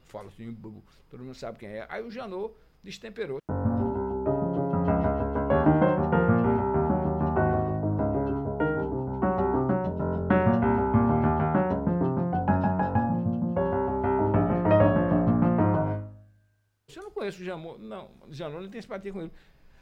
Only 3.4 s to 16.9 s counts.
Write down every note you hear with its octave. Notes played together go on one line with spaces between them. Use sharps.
F#1
A#2
C2
C2
C2
C#3 D#5
F3
C#3
F2
C#2
C#2
C#2
C#2
D#2 C#5
D#3
F#3 C5
D#2
F3 A#4
A#2
C2
C2
D#2
F#3
D#2
D#2
G#1 F#4
G#1
G#1
G#2
C#2
C#3
C#3
C#2
D#3 A#4
C2
C3
C2
F#3 F#4
C2
C3
F#3
F1
F1
F1
F#3
A#2
C2
C2
A#2
D#2
D#2
D#2
F#3
C#2
F3
C3
F3
F#1 F#5
F#2 G#5
F#2 G#5
F#1 G#5
A#2 G#5
F3
A#2
F3
C2 C#5
C2
C2
C2
G#2
A#1
F3
G#2
D#5
A#1 C#5
F3
A#1
A#2
F3
G#2
G#1